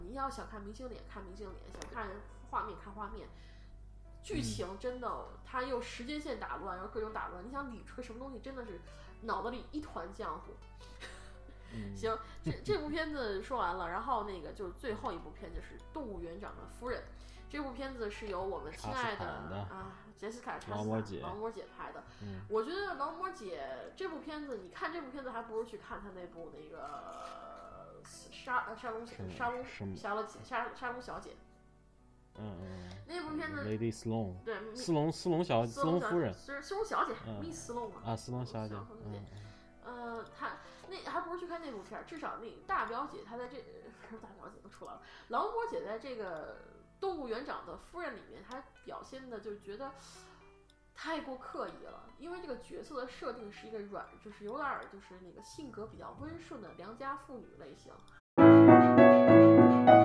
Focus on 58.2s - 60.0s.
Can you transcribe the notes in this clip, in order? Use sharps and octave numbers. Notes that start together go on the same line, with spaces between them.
A2 E3 C#4 E4
B2 D#4 F#4
B2 C#5 E5
A2 E3 C#5 E5
B2
A2 D#5 F#5